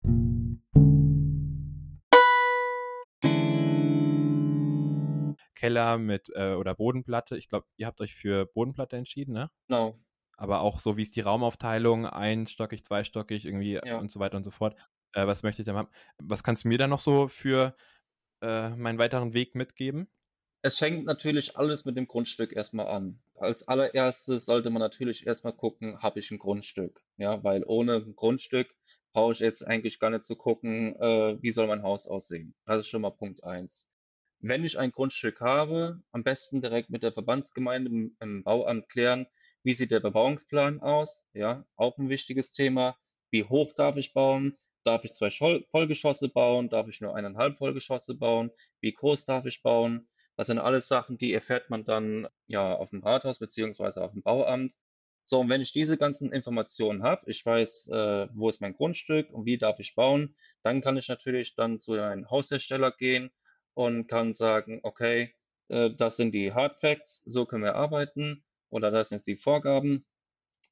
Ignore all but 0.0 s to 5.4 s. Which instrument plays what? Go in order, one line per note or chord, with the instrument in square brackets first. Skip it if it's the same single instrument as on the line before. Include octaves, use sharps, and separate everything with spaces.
[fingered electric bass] F1 A#2
E1 D3 G#3 C#4
[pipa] B4
[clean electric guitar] D3 E3 G#3 C#4 D4 E4